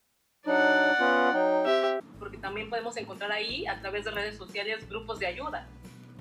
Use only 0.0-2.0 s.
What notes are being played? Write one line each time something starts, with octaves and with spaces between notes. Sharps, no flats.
F#3 D4 D#4 D5 F#5
B3 C#4 F4
F#3 D#4 G5
C4 G4 E5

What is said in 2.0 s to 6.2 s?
porque también podemos encontrar ahí, a través de redes sociales, grupos de ayuda.